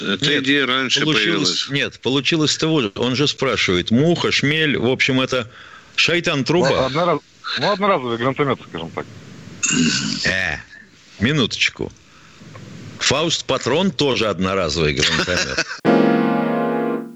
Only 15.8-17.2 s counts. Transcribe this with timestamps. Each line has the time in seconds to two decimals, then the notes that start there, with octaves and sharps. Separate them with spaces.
15.85 E3 G#3 A#3 C4 C#4 F4